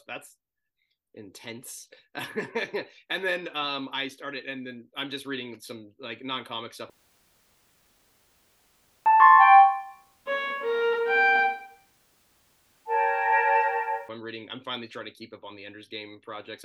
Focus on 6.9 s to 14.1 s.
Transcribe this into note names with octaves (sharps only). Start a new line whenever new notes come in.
A5
C6 C#6 A6
G5
C#5
A#4
G5
A#4 C#5 G5 A5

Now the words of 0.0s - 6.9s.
So that's intense. and then um, I started, and then I'm just reading some like non-comic stuff.